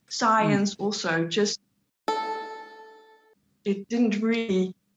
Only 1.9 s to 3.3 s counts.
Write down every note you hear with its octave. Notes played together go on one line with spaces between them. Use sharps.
A4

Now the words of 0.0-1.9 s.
Science mm. also just